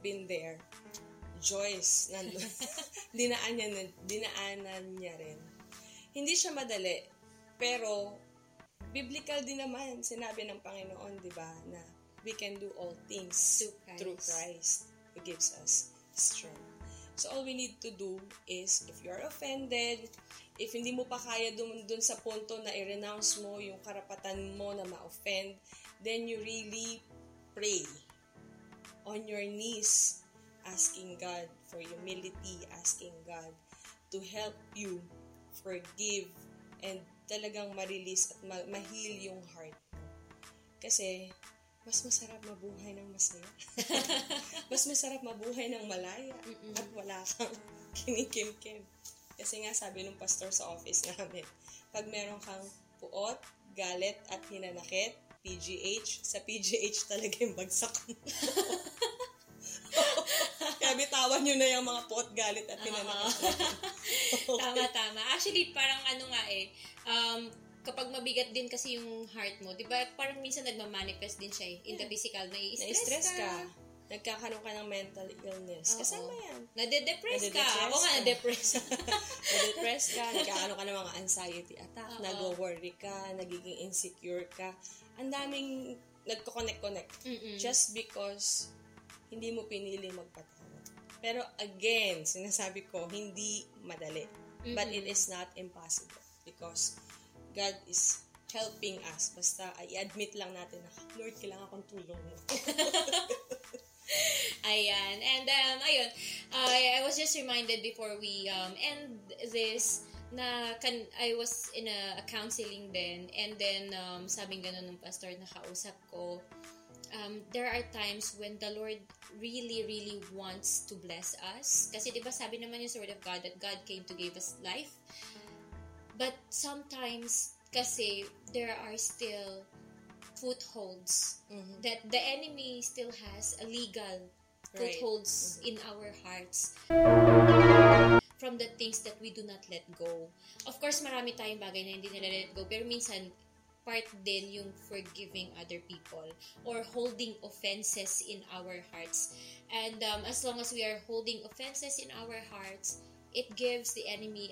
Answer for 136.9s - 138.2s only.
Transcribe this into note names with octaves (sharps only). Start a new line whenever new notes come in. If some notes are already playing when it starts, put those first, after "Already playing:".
Already playing: E4
A#2
A#2
A#2 E4
A#4
A#2 G#4
A#2 A#4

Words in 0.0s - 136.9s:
been there. Joyce, nandun. dinaan niya, na- dinaanan niya rin. Hindi siya madali, pero biblical din naman, sinabi ng Panginoon, di ba, na we can do all things Through Christ. through Christ who gives us strength. So all we need to do is, if you're offended, if hindi mo pa kaya dun, dun sa punto na i-renounce mo yung karapatan mo na ma-offend, then you really pray on your knees, asking God for humility, asking God to help you forgive and talagang ma-release at ma- ma-heal yung heart mo. Kasi, mas masarap mabuhay ng masaya. mas masarap mabuhay ng malaya at wala kang kinikim-kim. Kasi nga sabi nung pastor sa office namin, pag meron kang puot, galit at hinanakit, PGH, sa PGH talaga yung bagsak mo. Kaya bitawan nyo na yung mga puot, galit at hinanakit. Tama, tama. Actually, parang ano nga eh, um, kapag mabigat din kasi yung heart mo, di ba, parang minsan nagmamanifest din siya eh, in the physical, na-stress Na-stress ka. ka. Nagkakaroon ka ng mental illness. Oo. Kasama yan. Nade-depress ka. Nade-depress Ako nga, ka. na-depress. Na-depress ka, nagkakaroon ka ng mga anxiety attack, Oo. nag-worry ka, nagiging insecure ka. Ang daming nagko-connect-connect. Mm-mm. Just because hindi mo pinili magpatawad. Pero again, sinasabi ko, hindi madali. But it is not impossible. Because God is helping us. Basta i-admit lang natin na, Lord, kailangan akong tulong mo. Ayan. And um, ayun, I I was just reminded before we um, end this na kan I was in a, a counseling then and then um, sabing ganun ng pastor na kausap ko um, there are times when the Lord really really wants to bless us kasi 'di ba sabi naman yung sa word of God that God came to give us life but sometimes kasi there are still footholds that the enemy still has a legal Right. footholds in our hearts